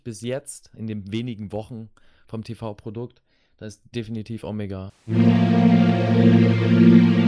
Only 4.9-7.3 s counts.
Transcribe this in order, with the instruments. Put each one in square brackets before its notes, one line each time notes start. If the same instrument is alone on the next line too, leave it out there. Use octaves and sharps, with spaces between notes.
[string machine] A2 F3 A#3